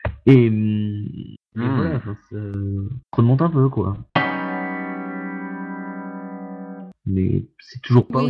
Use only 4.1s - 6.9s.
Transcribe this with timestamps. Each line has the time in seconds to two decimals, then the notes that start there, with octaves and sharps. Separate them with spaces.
4.16 F#3 G3 B3 C#4 D#4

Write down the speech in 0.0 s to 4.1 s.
Et, hum, et Hmm. voilà, ça remonte un peu, quoi.